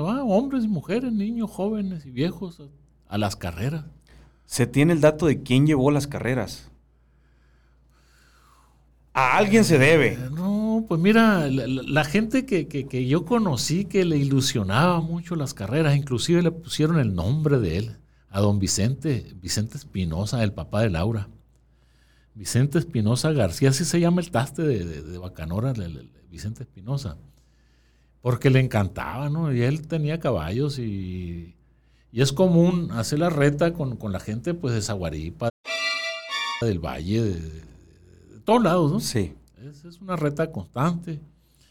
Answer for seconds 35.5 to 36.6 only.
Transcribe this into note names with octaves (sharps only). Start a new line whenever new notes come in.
E5 D6 F6 B6
A#5 C#6 D6 A6 A#6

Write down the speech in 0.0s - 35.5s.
va, hombres y mujeres, niños, jóvenes y viejos, a, a las carreras. ¿Se tiene el dato de quién llevó las carreras? A alguien se debe. Eh, No, pues mira, la, gente que, que- que yo conocí que le ilusionaba mucho las carreras, inclusive le pusieron el nombre de él, a don Vicente, Vicente Espinosa, el papá de Laura. Vicente Espinosa García, así se llama el taste de, de- de Bacanora, el- el- Vicente Espinosa. Porque le encantaba, ¿no? Y él tenía caballos y, y es común hacer la reta con, con la gente pues de Zaguaripa,